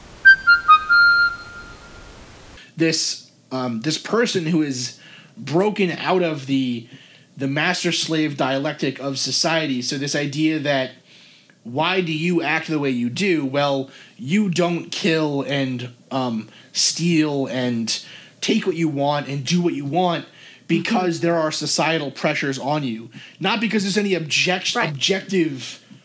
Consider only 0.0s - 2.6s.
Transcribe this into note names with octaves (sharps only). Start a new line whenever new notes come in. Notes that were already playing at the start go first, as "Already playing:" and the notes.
G6
F6
D#6
F6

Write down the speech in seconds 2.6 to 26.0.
this um, this person who is broken out of the the master slave dialectic of society. So this idea that why do you act the way you do? Well, you don't kill and um, steal and take what you want and do what you want because there are societal pressures on you, not because there's any object- Right. objective